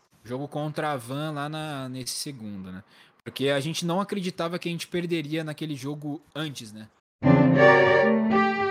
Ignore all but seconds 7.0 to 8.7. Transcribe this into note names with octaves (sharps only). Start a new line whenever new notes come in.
E2 C#3 F3 C4 D4
F#4 G4 A#4 C#5 D5
A3
G4